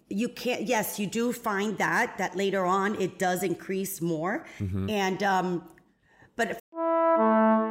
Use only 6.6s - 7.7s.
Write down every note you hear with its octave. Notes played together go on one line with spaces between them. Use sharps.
E4
A3